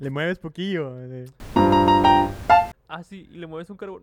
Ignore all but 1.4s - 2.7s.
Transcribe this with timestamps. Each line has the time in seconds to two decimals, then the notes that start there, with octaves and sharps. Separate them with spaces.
1.56 G2 F3 A#5
1.72 A#5
1.88 A#5
2.04 G5 A#5
2.50 F5 A5